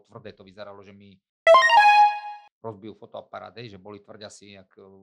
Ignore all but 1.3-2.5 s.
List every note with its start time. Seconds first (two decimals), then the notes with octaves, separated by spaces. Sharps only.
1.47 E5
1.54 C6
1.62 A#6
1.70 A#5
1.77 G#5